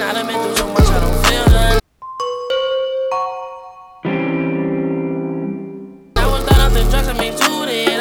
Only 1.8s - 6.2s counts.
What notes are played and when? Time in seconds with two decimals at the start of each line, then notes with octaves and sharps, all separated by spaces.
2.02 C6
2.20 B4 C#6
2.50 C5 F#7
3.12 F#5 A#5 C#6
4.05 E3 G3 C4 C#4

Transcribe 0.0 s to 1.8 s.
I done been through so much, I don't feel nothing.